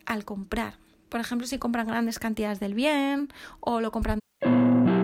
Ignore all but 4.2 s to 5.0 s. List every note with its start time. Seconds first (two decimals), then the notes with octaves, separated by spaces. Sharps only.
4.42 A#2 B3 E4 C5 C#5
4.85 F#3 E4 G4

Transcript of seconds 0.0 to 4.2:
al comprar? Por ejemplo, si compran grandes cantidades del bien o lo compran